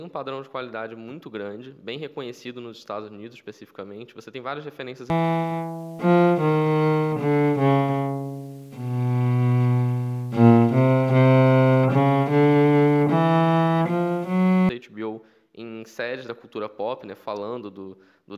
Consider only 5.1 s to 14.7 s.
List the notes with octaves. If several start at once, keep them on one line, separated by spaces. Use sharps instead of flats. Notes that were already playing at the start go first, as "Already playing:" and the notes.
Already playing: E3
F3
D#3
D3
C#3
B2
A#2
C3
C3
C#3
D3
E3
F3
F#3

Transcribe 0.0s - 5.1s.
um padrão de qualidade muito grande, bem reconhecido nos Estados Unidos especificamente. Você tem várias referências